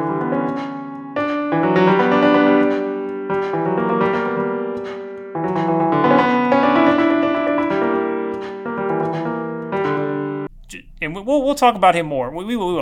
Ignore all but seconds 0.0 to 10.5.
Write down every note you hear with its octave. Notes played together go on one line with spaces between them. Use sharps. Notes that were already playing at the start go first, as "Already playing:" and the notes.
Already playing: D3 E3
G3
B3
C#4
D4
E3
F#3
F#3
G3
B3
D4
D4
B3
G3
G3
E3
F#3
A#3
A#3
G3
A#3
B3
G3
E3
F#3
E3
E3
E3
D3
B3
C#4
B3
C#4
D4
E4
D4
E4
D4
D4
E4
D4
E4
G3
A#3
G3
A#3
G3
E3
E3
E3
A#3
G3
D3
D3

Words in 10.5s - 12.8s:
and we'll, we'll talk about him more. We, we, will.